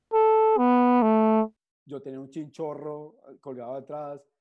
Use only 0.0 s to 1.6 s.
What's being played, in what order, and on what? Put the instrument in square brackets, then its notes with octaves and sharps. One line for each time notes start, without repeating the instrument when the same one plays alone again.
[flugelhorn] A4
B3
A3